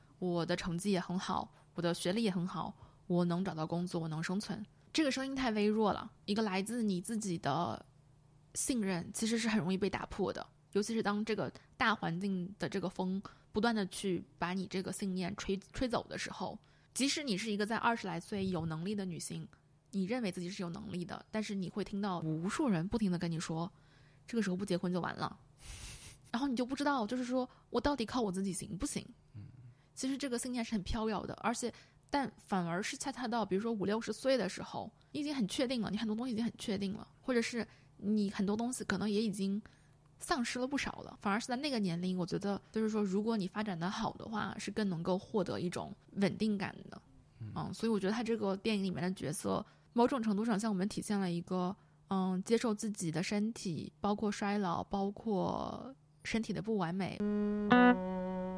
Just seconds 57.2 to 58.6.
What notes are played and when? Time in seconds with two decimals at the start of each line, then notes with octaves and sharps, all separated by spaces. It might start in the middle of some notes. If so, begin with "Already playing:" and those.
Already playing: G#3
57.72 F#3 B3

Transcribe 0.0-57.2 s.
我的成绩也很好，我的学历也很好，我能找到工作，我能生存。这个声音太微弱了，一个来自你自己的信任其实是很容易被打破的，尤其是当这个大环境的这个风不断的去把你这个信念吹吹走的时候，即使你是一个在二十来岁有能力的女性，你认为自己是有能力的，但是你会听到无数人不停的跟你说，这个时候不结婚就完了，然后你就不知道，就是说我到底靠我自己行不行？嗯，其实这个信念是很飘摇的，而且。但反而是恰恰到，比如说五六十岁的时候，你已经很确定了，你很多东西已经很确定了，或者是你很多东西可能也已经丧失了不少了。反而是在那个年龄，我觉得就是说，如果你发展的好的话，是更能够获得一种稳定感的。嗯，所以我觉得他这个电影里面的角色，某种程度上向我们体现了一个，嗯，接受自己的身体，包括衰老，包括身体的不完美。